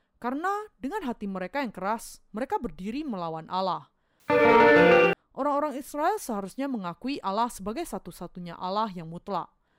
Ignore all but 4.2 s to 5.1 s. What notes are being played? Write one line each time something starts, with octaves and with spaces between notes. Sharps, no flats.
D4 B4
A#4
A#3 A4
D4 A#4
F3 B4
G4